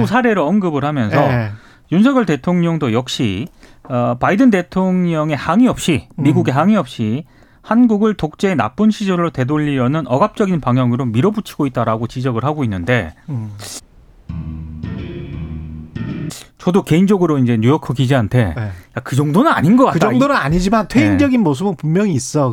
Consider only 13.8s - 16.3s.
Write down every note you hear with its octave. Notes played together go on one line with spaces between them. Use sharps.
D#2
F#2 A2 G3 A3
C#2 C#3 E3 F3
D#2
A2 G3
D#3 E3 F#3 D4